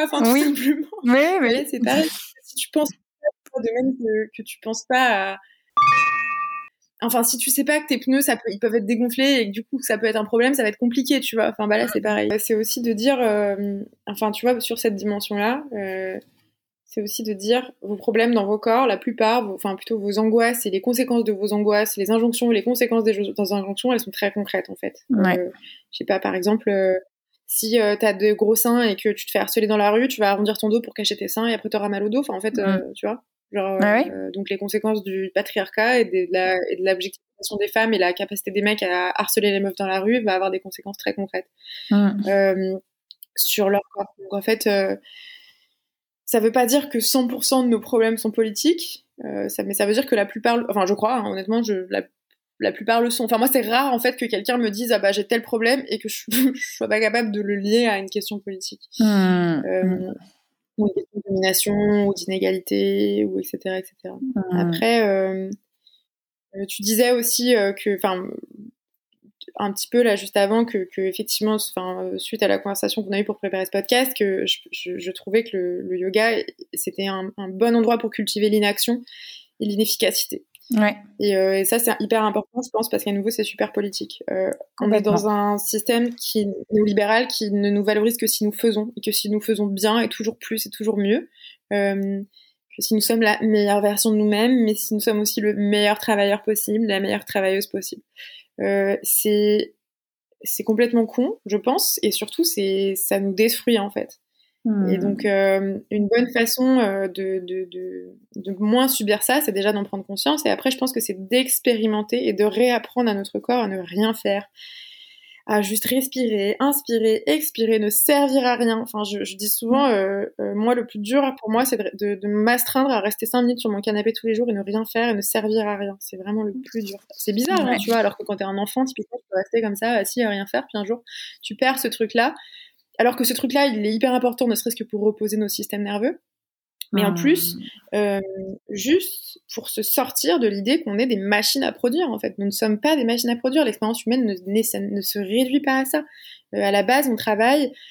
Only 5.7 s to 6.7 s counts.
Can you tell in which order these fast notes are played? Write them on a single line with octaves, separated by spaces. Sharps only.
D6 C#7 D#7 A#6 E7